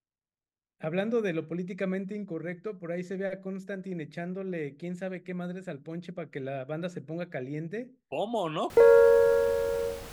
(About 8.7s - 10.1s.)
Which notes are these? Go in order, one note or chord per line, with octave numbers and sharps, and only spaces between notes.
A#4 C#5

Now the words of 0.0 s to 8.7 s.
Hablando de lo políticamente incorrecto, por ahí se ve a Constantine echándole quién sabe qué madres al ponche para que la banda se ponga caliente. Pomo, ¿no?